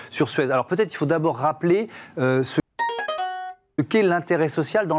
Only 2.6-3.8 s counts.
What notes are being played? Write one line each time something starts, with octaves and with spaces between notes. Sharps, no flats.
A#5
A#4
G#5
D#5
F#4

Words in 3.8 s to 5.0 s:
qu'est l'intérêt social dans